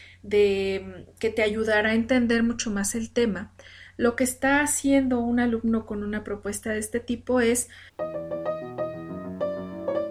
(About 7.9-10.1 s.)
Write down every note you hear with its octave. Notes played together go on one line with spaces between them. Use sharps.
E2 D#5
E2 D5
E2 D5
E2 D#5
B2
E2 D#5
E2
F#2
F#2
F#2 D5
F#2
A2
A2 C#5
D5